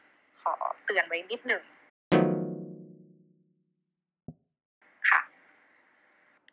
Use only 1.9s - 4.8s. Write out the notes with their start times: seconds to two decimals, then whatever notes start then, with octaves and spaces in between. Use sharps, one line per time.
2.12 D#3 F3 F#3 A3 B3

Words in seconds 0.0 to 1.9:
ขอเตือนไว้นิดหนึ่ง